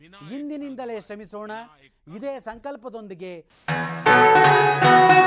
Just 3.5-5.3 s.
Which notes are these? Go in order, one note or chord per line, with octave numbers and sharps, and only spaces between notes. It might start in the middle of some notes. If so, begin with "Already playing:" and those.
E2
B2 F#3 B3 A4
F#4
C#3 G#4
E3 B3 F#4
F#4